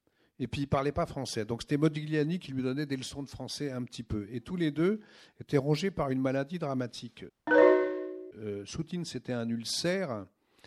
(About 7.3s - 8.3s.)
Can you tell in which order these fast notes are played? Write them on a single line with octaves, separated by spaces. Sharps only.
D#4 B4 C#5 D#5 F#4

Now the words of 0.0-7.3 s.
Et puis il parlait pas français. Donc c'était Modigliani qui lui donnait des leçons de français un petit peu. Et tous les deux étaient rongés par une maladie dramatique.